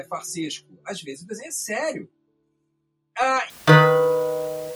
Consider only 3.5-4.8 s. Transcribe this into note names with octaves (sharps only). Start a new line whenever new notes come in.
D#3 B4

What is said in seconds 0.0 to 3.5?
farsesco. Às vezes o desenho é sério. Ah,